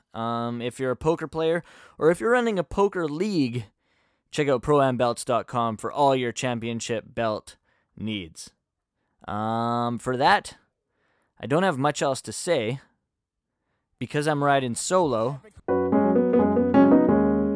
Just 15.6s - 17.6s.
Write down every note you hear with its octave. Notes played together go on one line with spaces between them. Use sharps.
F#2 F#4 B4
G#3 C#4
F#3
B3
B3
F#2 G#3
B3
C#3 F#3 G#3 C#4
C#4
B3 D#4
D#2 G#3 C#4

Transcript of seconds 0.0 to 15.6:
Um, if you're a poker player or if you're running a poker league, check out proambelts.com for all your championship belt needs. Um, for that, I don't have much else to say because I'm riding solo.